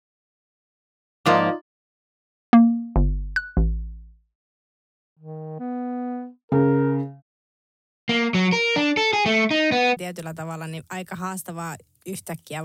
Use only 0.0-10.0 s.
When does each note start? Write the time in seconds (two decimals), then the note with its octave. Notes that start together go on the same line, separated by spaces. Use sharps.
1.26 G#2 F3 A#3 D#4 F4 D5
2.53 A#3
2.96 G1
3.36 F#6
3.57 A1
5.17 D#3
5.60 B3
6.52 C#3 A#4
8.09 A#3
8.34 F#3
8.53 A#4
8.76 D4
8.97 A4
9.13 G#4
9.26 A3
9.51 D#4
9.72 B3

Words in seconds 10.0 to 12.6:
tietyllä tavalla, niin aika haastavaa yhtäkkiä